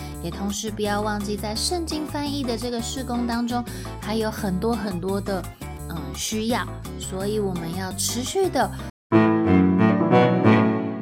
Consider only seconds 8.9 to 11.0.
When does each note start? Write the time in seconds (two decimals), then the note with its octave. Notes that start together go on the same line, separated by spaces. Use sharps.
9.12 A2 E3 E4
9.45 F#2
9.78 A2
9.89 D4
10.00 E3 E4
10.11 B2 F#3 F#4
10.23 F#3 F#4
10.39 D4
10.44 A2 C#4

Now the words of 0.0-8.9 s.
也同时不要忘记在圣经翻译的这个事工当中，还有很多很多的。嗯，需要，所以我们要持续的